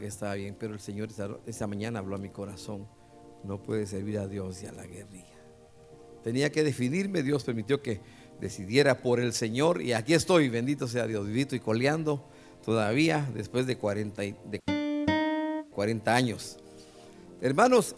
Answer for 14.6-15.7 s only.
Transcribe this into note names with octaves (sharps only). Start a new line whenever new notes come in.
D4
D#4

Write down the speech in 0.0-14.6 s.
que estaba bien, pero el Señor esa, mañana habló a mi corazón, no puede servir a Dios y a la guerrilla. Tenía que definirme, Dios permitió que decidiera por el Señor y aquí estoy, bendito sea Dios, vivito y coleando todavía después de 40, de